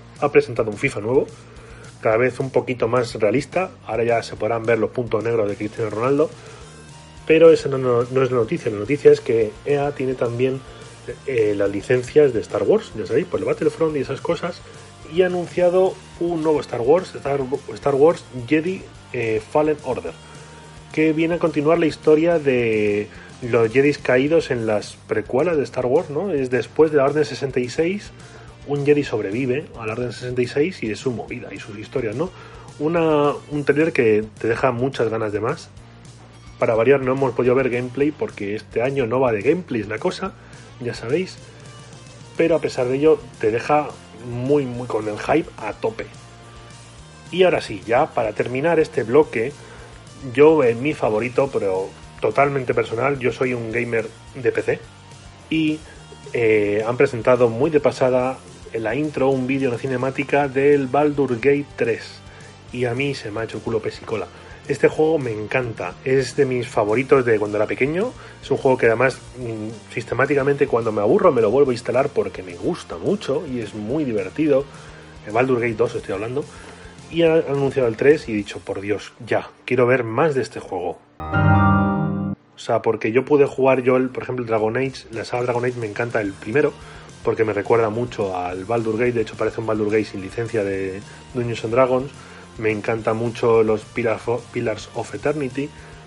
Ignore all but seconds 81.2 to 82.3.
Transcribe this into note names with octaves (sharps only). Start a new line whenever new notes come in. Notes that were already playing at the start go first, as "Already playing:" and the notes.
Already playing: D#2 D#6
G2 D#3 G3 C4 D#4 F6
F6
D6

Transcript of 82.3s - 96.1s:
O sea, porque yo pude jugar yo, el, por ejemplo, el Dragon Age, la saga Dragon Age me encanta el primero, porque me recuerda mucho al Baldur Gate, de hecho parece un Baldur Gate sin licencia de Dungeons and Dragons. Me encanta mucho los Pillars of Eternity,